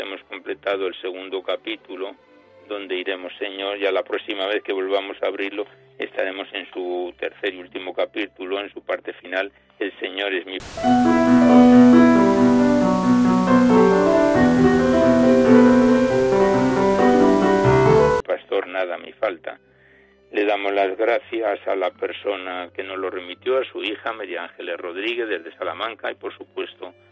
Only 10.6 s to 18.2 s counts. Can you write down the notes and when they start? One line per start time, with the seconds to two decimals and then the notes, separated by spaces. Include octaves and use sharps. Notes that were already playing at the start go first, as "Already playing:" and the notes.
10.77 E5
10.83 B2 F#5
11.05 E4
11.12 E5
11.27 B2
11.41 D5
11.49 B3
11.72 B2
11.93 E4
12.15 G3
12.37 B2
12.59 D4
12.81 F#3
13.03 B2
13.25 F#3
13.47 B2 C5
13.69 F#3 A4
13.76 G4
13.91 D4
14.06 E4
14.13 D4
14.35 E2 F#4
14.56 E2 G4
14.64 F#4
14.79 C4
14.93 E4
15.01 B2
15.23 C4 G4
15.45 B2 A4
15.52 B4
15.66 C4
15.81 A4
15.88 C4
16.10 C3 G4
16.32 G3
16.40 F#4
16.54 C3
16.69 F#4
16.76 G3
16.94 G4
16.99 B3 F#4
17.14 D4
17.20 G3 E4
17.42 G3 F#4
17.64 C2 G4
17.86 D2 A4
17.98 B4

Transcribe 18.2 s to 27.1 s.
pastor, nada me falta. Le damos las gracias a la persona que nos lo remitió, a su hija María Ángeles Rodríguez desde Salamanca y por supuesto